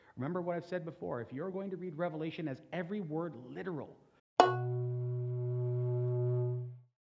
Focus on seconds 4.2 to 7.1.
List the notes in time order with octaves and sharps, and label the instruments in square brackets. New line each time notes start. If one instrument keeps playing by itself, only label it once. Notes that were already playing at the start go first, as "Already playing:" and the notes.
[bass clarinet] B2 [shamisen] F#4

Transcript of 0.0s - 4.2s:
Remember what I've said before if you're going to read Revelation as every word literal,